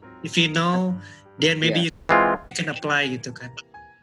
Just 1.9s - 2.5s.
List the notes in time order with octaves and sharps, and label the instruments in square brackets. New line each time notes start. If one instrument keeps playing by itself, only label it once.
[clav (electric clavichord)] E3 G#3 C4 F4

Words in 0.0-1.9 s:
If you know, then maybe Yeah.